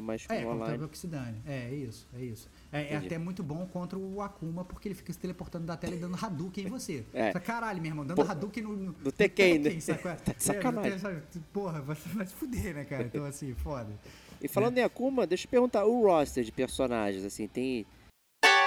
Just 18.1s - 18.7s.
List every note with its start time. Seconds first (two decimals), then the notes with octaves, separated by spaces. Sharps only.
18.43 G4 C#5 F#5 A5